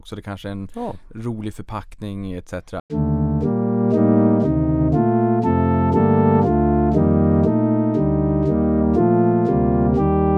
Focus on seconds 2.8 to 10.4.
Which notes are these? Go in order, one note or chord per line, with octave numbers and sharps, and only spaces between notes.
D#2 D3 A3
A#2 G3 A#3
A2 G3 A#3 D#4
D2 C3 D#3 D#4
A#2 A3 F4
F2 C3 F3 A3 A4
G2 D3 G3 A3 A#3 A4
D2 D3 A3 F4
F2 D#3 G3 A#3 D#4
A#2 A3 D#4
D2 D3 G3
D#2 D#3 G3 A#3
A#2 F3 A3 F4
D2 C3 G3 A#3
D#2 D#3 G3 G4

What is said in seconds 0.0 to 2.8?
också. Det kanske är en ja. rolig förpackning etc.